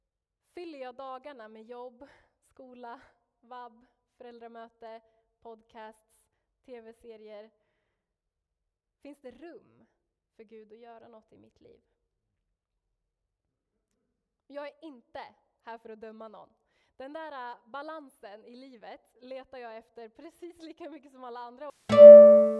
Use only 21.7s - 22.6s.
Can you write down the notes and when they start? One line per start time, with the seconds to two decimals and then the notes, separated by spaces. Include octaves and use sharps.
21.89 A3 D5